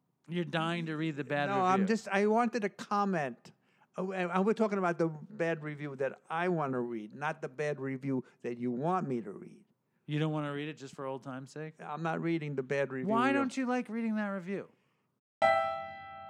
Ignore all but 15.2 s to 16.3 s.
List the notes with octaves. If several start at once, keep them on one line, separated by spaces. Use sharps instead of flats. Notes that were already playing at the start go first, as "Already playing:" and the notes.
E5 G5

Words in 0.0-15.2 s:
You're dying to read the bad review. no, review. I'm just. I wanted to comment. Oh, and we're talking about the bad review that I want to read, not the bad review that you want me to read. You don't want to read it just for old time's sake. I'm not reading the bad review. Why don't you like reading that review?